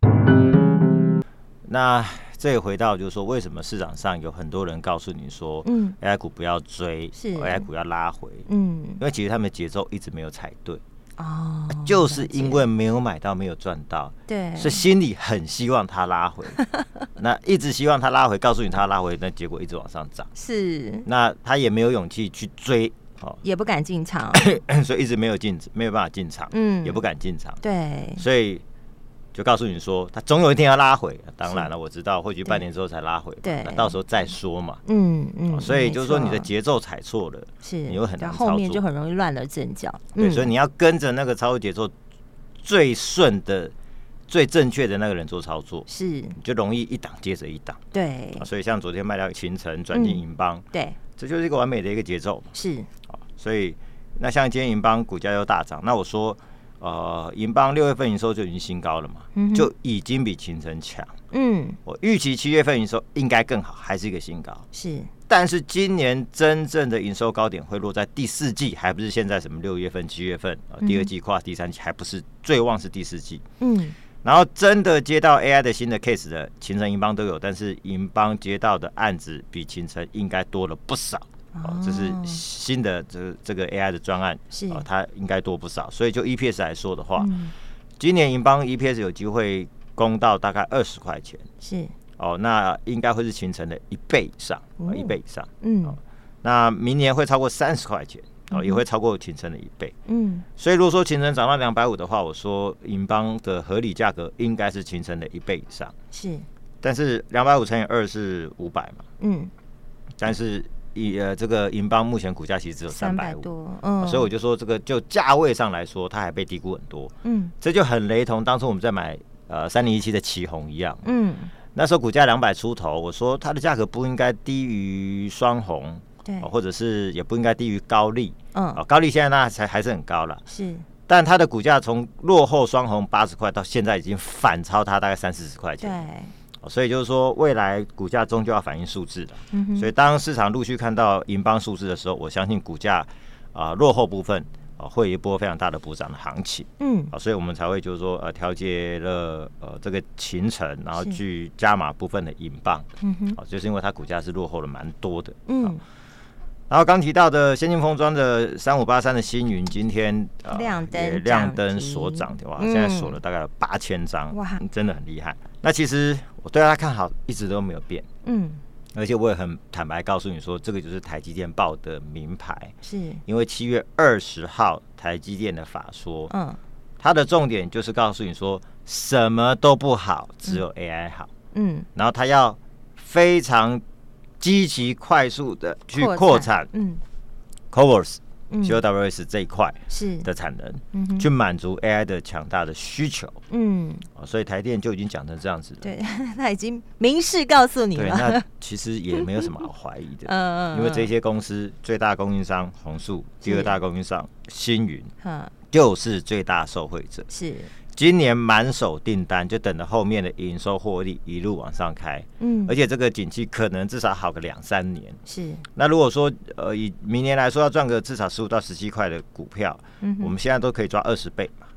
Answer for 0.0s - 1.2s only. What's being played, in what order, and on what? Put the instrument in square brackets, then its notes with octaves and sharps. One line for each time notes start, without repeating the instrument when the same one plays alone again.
[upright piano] G#1 D2 [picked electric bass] G#2 B2
[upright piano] F2 C3 F#6
[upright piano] C#3 [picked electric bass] E3 G3 G#3
[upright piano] C3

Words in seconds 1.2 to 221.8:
那 这也回到就是说，为什么市场上有很多人告诉你说，嗯，AI 股不要追，是 AI 股要拉回，嗯，因为其实他们的节奏一直没有踩对。哦，就是因为没有买到，没有赚到，对，所以心里很希望它拉回，那一直希望它拉回，告诉你它拉回，那结果一直往上涨，是，那他也没有勇气去追，哦，也不敢进场，所以一直没有进，没有办法进场，嗯，也不敢进场，对，所以。就告诉你说，它总有一天要拉回。当然了，我知道，或许半年之后才拉回。对，那到时候再说嘛。嗯嗯。所以就是说，你的节奏踩错了，是，你又很难操作，后面就很容易乱了阵脚。对，所以你要跟着那个操作节奏最顺的最正确的那个人做操作，是你就容易一档接着一档。对，所以像昨天卖掉勤诚转进银邦，对，这就是一个完美的一个节奏。是，所以那像今天银邦股价又大涨，那我说。呃，银邦六月份营收就已经新高了嘛，嗯、就已经比勤诚强。嗯，我预期七月份营收应该更好，还是一个新高。是，但是今年真正的营收高点会落在第四季，还不是现在什么六月份、七月份啊、呃？第二季跨第三季，还不是最旺是第四季。嗯，然后真的接到 AI 的新的 case 的勤诚、银邦都有，但是银邦接到的案子比勤诚应该多了不少。哦，这是新的这个这个 AI 的专案，是。啊，它应该多不少。所以就 EPS 来说的话，嗯、今年银邦 EPS 有机会攻到大概二十块钱，是。哦，那应该会是形成的一倍以上，哦、一倍以上，嗯、哦，那明年会超过三十块钱，哦，也会超过勤诚的一倍，嗯，所以如果说勤诚涨到两百五的话，我说银邦的合理价格应该是勤诚的一倍以上，是，但是两百五乘以二是五百嘛，嗯，但是。以呃，这个银邦目前股价其实只有三百多，嗯，所以我就说这个就价位上来说，它还被低估很多，嗯，这就很雷同当初我们在买呃三零一七的旗红一样，嗯，那时候股价两百出头，我说它的价格不应该低于双红，对，或者是也不应该低于高利，嗯，高利现在那才还是很高了，是，但它的股价从落后双红八十块到现在已经反超它大概三四十块钱，对。所以就是说，未来股价终究要反映数字的。嗯。所以当市场陆续看到银邦数字的时候，我相信股价啊、呃、落后部分啊、呃、会有一波非常大的补涨的行情。嗯。啊，所以我们才会就是说呃调节了呃这个行程，然后去加码部分的银邦。嗯哼。啊，就是因为它股价是落后了蛮多的。嗯。然后刚提到的先进封装的三五八三的星云，今天呃亮灯亮灯锁涨的话，现在锁了大概八千张，哇，真的很厉害。那其实我对它看好一直都没有变，嗯，而且我也很坦白告诉你说，这个就是台积电报的名牌，是。因为七月二十号台积电的法说，嗯，它的重点就是告诉你说什么都不好，只有 AI 好，嗯，然后它要 非常。积极快速的去扩产，嗯，Covers、CoWoS 这一块是。的产能，嗯，去满足 AI 的强大的需求，嗯，所以台电就已经讲成这样子了，对，他已经明示告诉你了，对，那其实也没有什么好怀疑的， 嗯嗯，因为这些公司最大供应商红树，第二大供应商星云，就是最大受惠者，是。今年满手订单，就等着后面的营收获利一路往上开。嗯，而且这个景气可能至少好个两三年。是。那如果说呃以明年来说要赚个至少十五到十七块的股票，嗯，我们现在都可以抓二十倍嘛。